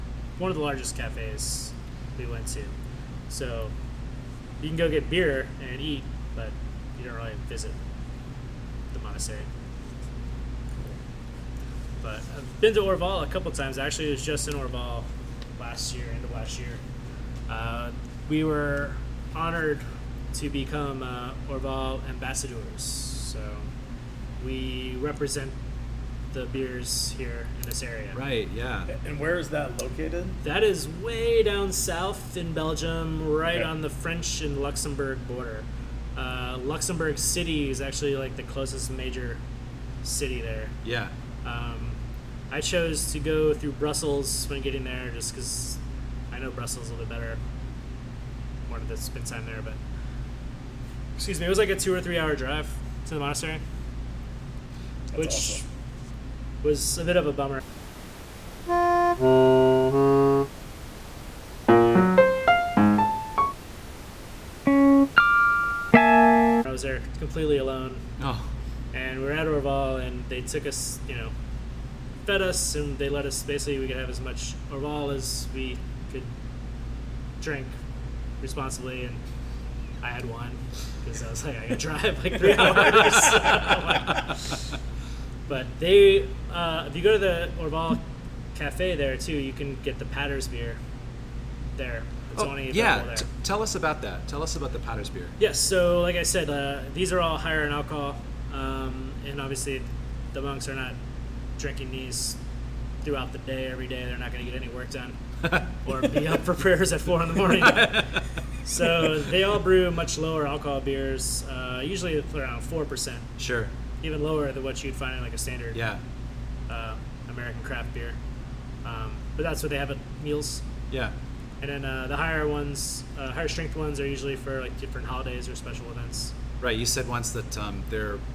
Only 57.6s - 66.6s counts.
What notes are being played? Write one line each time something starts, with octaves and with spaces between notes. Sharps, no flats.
F4
C3
C#3
A#2
F#3
C5
F5
G#2
A5
C#6
C#4
D6 F6
A#3 E5 G#5 A5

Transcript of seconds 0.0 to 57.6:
One of the largest cafes we went to. So you can go get beer and eat, but you don't really visit the monastery. But I've been to Orval a couple times. Actually, it was just in Orval last year, end of last year. Uh, we were honored to become uh, Orval ambassadors. So we represent the beers here in this area. Right. Yeah. And where is that located? That is way down south in Belgium, right Okay. on the French and Luxembourg border. Uh, Luxembourg City is actually like the closest major city there. Yeah. Um, I chose to go through Brussels when getting there just because I know Brussels a little bit better. Wanted to spend time there, but excuse me, it was like a two or three hour drive to the monastery, That's which awesome. was a bit of a bummer.